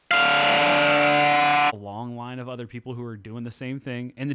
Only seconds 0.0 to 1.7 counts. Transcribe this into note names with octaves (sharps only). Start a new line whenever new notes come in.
D3 F5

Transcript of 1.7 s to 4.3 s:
long line of other people who were doing the same thing. And the